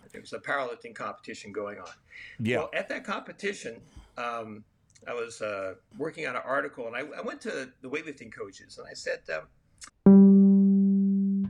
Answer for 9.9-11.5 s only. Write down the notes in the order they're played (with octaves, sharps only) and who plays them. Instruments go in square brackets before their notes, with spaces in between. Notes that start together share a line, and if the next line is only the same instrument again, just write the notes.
[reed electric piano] G3